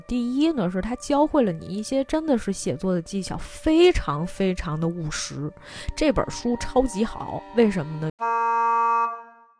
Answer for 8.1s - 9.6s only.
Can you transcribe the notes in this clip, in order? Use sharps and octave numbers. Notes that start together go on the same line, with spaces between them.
A#3